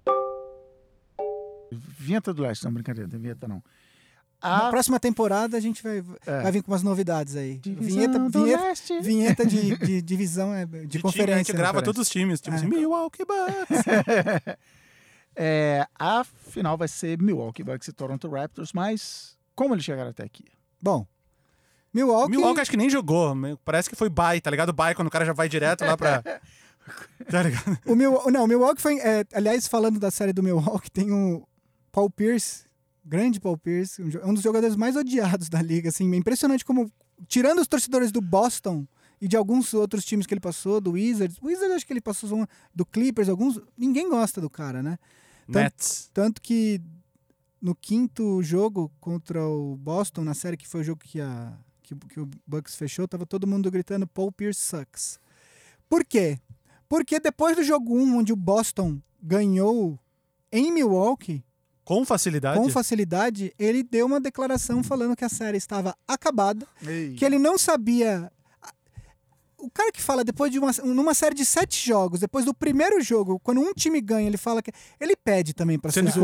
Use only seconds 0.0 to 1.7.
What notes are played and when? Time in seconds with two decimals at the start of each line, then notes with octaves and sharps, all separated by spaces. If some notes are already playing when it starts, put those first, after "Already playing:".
0.07 G4 C5 G5 D6
1.19 G#4 D5 G5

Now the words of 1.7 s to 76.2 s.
Vinheta do leste. Não, brincadeira, não tem vinheta não. Na A próxima temporada a gente vai, É. vai vir com umas novidades aí. divisão vinheta do vinheta, leste. vinheta de, de divisão, é, de, De time, a conferência. gente grava conferência. todos os times, tipo É. assim, Milwaukee Bucks. É, a final vai ser Milwaukee Bucks e Toronto Raptors, mas como eles chegaram até aqui? Bom, Milwaukee, Milwaukee acho que nem jogou, parece que foi bye, tá ligado? Bye, quando o cara já vai direto lá pra... tá ligado? o Mil, não, o Milwaukee foi, é, aliás, falando da série do Milwaukee, tem o Paul Pierce, grande Paul Pierce, um, jo- um dos jogadores mais odiados da liga, assim, é impressionante como, tirando os torcedores do Boston e de alguns outros times que ele passou, do Wizards, Wizards acho que ele passou um- do Clippers, alguns, ninguém gosta do cara, né? Tanto- Nets. Tanto que no quinto jogo contra o Boston, na série que foi o jogo que, a, que, que o Bucks fechou, tava todo mundo gritando Paul Pierce sucks. Por quê? Porque depois do jogo 1, onde o Boston ganhou em Milwaukee, Com facilidade. com facilidade, ele deu uma declaração falando que a série estava acabada, que ele não sabia. O cara que fala depois de uma numa série de sete jogos, depois do primeiro jogo, quando um time ganha, ele fala que ele pede também para Sendo que o